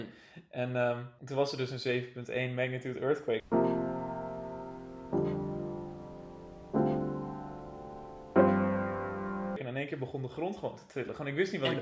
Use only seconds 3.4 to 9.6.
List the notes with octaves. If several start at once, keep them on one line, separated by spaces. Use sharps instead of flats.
C3 F3 A#3
F2 D3 G3
D2 D3 G3 C4 F4
G2 F3 C4 F4 C5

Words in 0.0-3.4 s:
Mm. En ehm, toen was er dus een 7.1 magnitude earthquake.